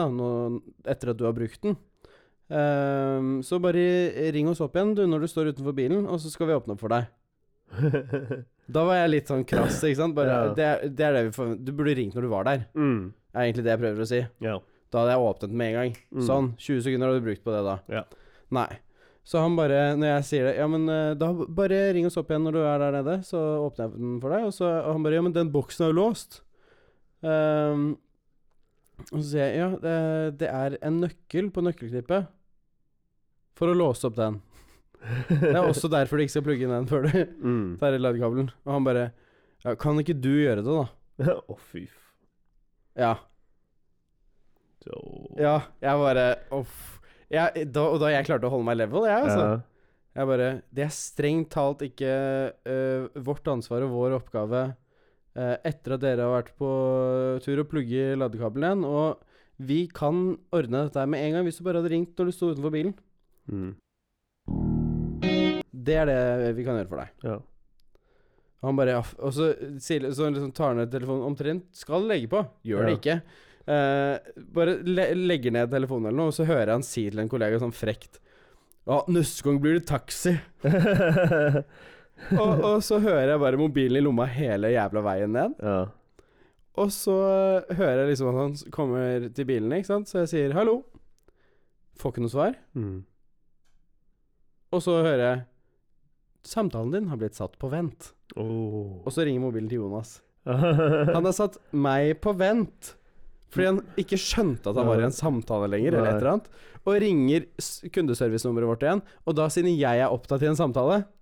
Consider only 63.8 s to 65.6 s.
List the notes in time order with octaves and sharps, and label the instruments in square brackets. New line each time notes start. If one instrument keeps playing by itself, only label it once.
[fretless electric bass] D#1
[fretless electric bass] F#3 [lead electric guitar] D#4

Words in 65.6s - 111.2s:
Det er det vi kan gjøre for deg. ja. Han bare ja, Og så, sier- så liksom tar han ned telefonen omtrent. Skal legge på. Gjør det ikke. Eh, bare le legger ned telefonen eller noe, og så hører han si til en kollega sånn frekt Ja, neste gang blir det taxi. og, og så hører jeg bare mobilen i lomma hele jævla veien ned. ja. Og så hører jeg liksom at han kommer til bilen, ikke sant. Så jeg sier hallo. Får ikke noe svar. Mm. Og så hører jeg Samtalen din har blitt satt på vent. Oh. Og så ringer mobilen til Jonas. Han har satt meg på vent. Fordi han ikke skjønte at han var i en samtale lenger, eller et eller annet. Og ringer kundeservicenummeret vårt igjen. Og da, siden jeg er opptatt i en samtale,